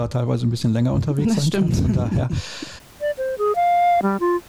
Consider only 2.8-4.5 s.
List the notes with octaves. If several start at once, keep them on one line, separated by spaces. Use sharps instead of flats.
D5
C5
G#4
F5
G3
F4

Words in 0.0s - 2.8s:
da teilweise ein bisschen länger unterwegs Das sein kann. stimmt. Von daher.